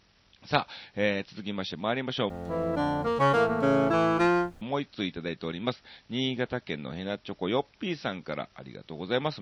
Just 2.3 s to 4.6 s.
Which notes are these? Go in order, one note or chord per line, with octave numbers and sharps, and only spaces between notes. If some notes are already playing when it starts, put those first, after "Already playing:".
Already playing: F2 A3
E3 E4
D3 D4
A#3
C#3 C#4
A2 E3 A3 A#3
A#3
C#3 C#4
E3 E4
F3 F4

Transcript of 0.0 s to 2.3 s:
さあ、えー、続きまして参りましょう。